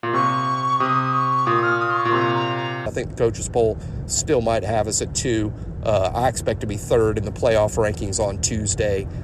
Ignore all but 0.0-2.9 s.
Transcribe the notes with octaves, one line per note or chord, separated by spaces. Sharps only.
A#2
C3 C#6
C3 D#6
C#6
A#2 D#6
F6
D#6
C6
C#6
A#2
C3 A#5
A#5
A#5